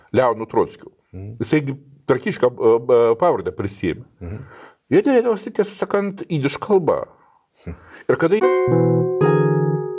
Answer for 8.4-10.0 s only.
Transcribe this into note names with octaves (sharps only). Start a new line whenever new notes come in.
F#4 C5 G6
B2 E3
D3 E3 G#4 A#4 G#5